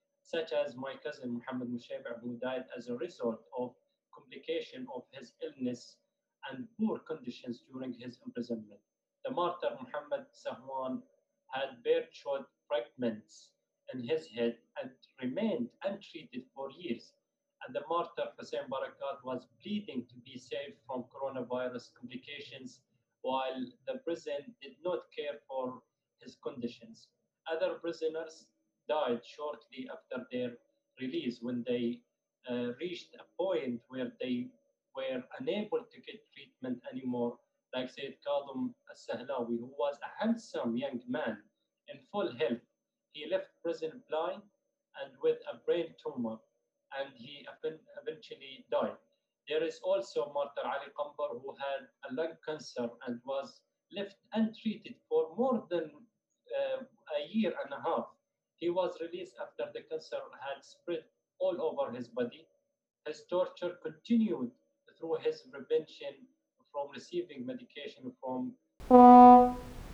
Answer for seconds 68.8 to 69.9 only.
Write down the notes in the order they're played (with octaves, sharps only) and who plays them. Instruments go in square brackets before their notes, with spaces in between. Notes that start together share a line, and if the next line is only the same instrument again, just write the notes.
[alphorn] B3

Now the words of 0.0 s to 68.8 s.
such as my cousin Muhammad Mushabi, who died as a result of complication of his illness and poor conditions during his imprisonment. The martyr Muhammad Sahwan had bird-shot fragments in his head and remained untreated for years. And the martyr Hussein Barakat was pleading to be saved from coronavirus complications while the prison did not care for his conditions. Other prisoners died shortly after their release when they uh, reached a point where they were unable to get treatment anymore, like Sayyid Kadhim al-Sahlawi, who was a handsome young man in full health. He left prison blind and with a brain tumor, and he eventually died. There is also Martyr Ali Qambar, who had a lung cancer and was left untreated for more than Um, a year and a half. He was released after the cancer had spread all over his body. His torture continued through his prevention from receiving medication from